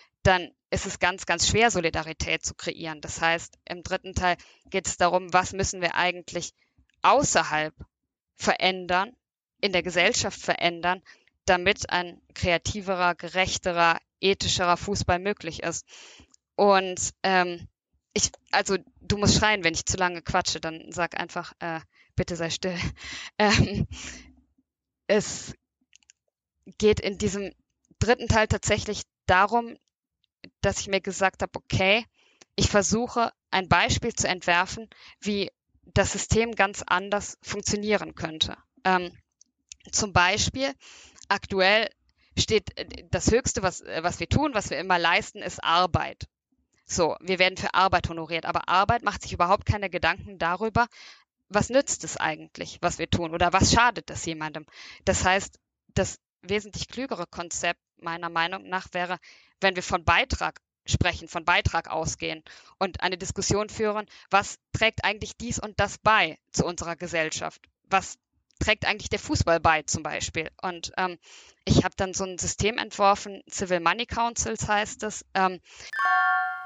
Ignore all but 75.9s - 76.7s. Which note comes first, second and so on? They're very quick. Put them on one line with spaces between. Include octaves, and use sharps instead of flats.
A6 G6 C#6 F6 F#5